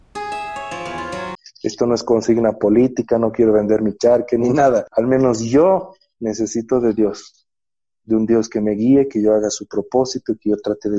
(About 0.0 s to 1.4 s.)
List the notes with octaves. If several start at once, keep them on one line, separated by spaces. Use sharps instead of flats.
G#4
E5
C#5
F3
E2
F4
F#3